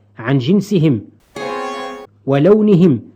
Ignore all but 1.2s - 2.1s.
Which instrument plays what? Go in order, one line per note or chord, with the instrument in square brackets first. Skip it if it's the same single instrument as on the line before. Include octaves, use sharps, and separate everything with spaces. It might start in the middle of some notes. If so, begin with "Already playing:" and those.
[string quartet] B3 C4 F4 [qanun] G#4 [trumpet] C#5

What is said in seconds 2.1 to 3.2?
ولونهم